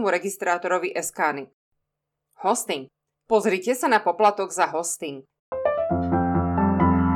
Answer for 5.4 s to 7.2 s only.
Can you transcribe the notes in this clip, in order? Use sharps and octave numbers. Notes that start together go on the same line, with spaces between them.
C5
D5
E5
F2 F5
F2 G5
F2
G3 A5
F2 B5